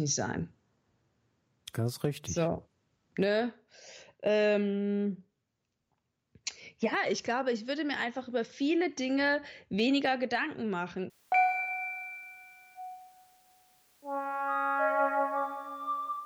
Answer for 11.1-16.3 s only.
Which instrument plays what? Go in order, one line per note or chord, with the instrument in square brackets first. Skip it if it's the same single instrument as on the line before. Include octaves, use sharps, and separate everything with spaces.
[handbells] F#5 D7
[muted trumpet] C#4
[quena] D#6
D#5
D6